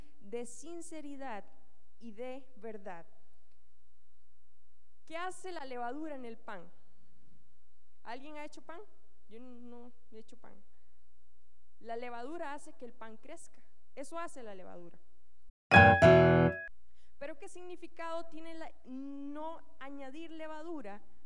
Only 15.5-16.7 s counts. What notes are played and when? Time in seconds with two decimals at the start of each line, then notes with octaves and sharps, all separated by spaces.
15.71 E2 G2 A#2 G5 G#6 D#7
16.02 E2 B2 E3 E5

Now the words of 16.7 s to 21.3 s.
Pero ¿qué significado tiene no añadir levadura